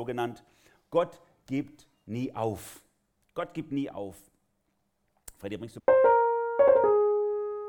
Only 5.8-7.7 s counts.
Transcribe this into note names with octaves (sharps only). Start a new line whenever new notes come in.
C5
A#4
C#5
C5
A#4
G#4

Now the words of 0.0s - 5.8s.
genannt, Gott gibt nie auf. Gott gibt nie auf. Freddy, bringst du